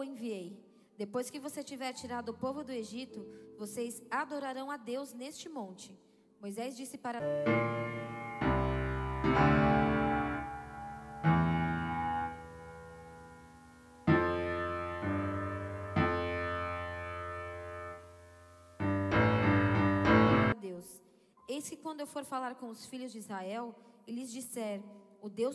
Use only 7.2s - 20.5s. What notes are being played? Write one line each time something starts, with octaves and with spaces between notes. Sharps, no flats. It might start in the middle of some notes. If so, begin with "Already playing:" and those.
Already playing: D3 D4
A#2 A#3
C2 C3
C3
D2 D3
E2 E3
F2 F3
G2
F2
G2
A1 A2
G2
G2
A1 A2
C3